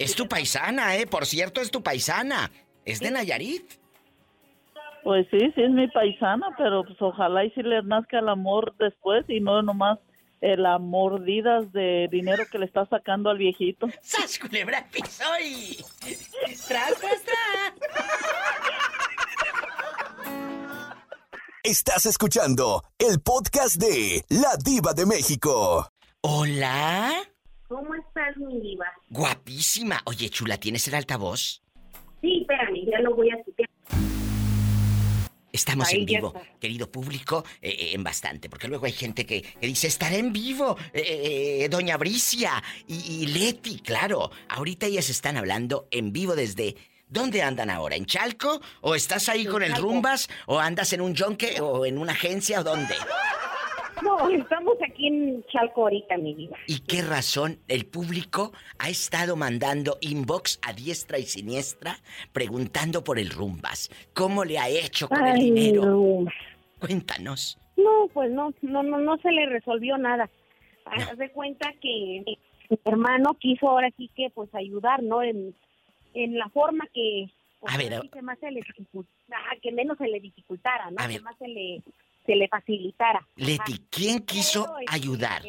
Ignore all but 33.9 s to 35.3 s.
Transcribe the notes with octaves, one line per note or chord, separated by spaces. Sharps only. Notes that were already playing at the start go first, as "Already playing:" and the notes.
G#1 G#2